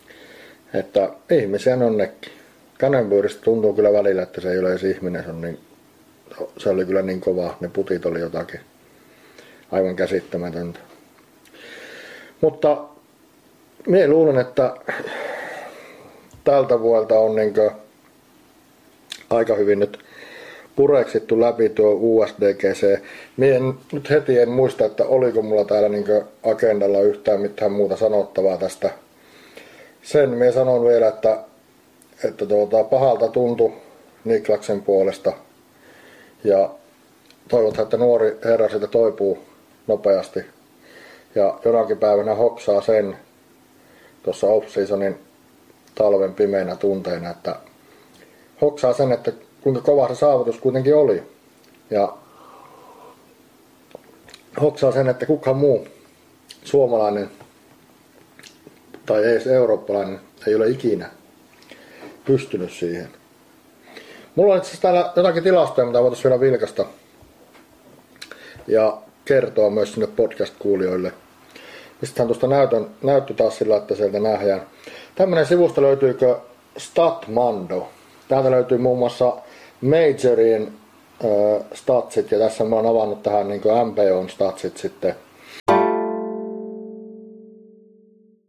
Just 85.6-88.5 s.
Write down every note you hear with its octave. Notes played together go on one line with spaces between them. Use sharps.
G3 A3 F4